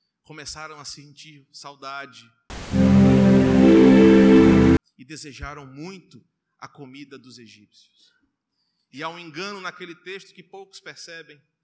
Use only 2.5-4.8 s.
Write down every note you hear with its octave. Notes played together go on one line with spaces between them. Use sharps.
F2 C3 G3
G3 C4 E4 A4
E2 C3 E3 G3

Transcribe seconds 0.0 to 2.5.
começaram a sentir saudade